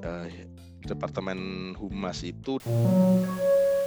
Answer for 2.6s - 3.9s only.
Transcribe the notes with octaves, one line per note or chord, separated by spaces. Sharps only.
A#2
F#3
C#5